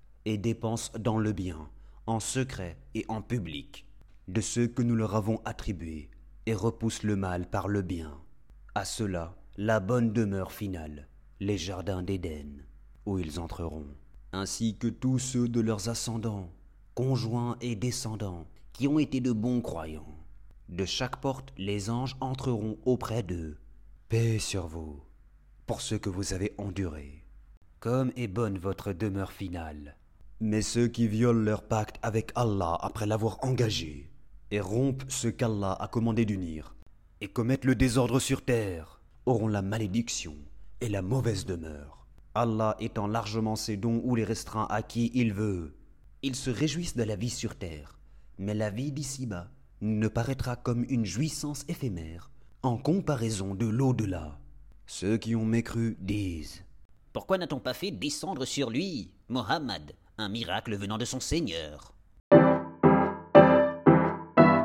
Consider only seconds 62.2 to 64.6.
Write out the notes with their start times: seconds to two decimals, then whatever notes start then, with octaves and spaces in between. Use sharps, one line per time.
62.32 F2 E3 G3 C4 D5
62.83 F2 E3 G3 C4
63.35 F2 E3 G3 C4 D5
63.86 F2 E3 G3 C4
64.37 G2 E3 B3 E5